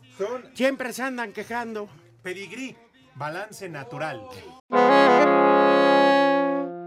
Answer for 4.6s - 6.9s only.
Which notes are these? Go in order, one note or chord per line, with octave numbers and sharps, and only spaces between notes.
F3 G#3 B3
C#4
B3
D4
C#4
F3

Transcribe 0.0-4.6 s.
Son Siempre se andan quejando. pedigrí, balance natural.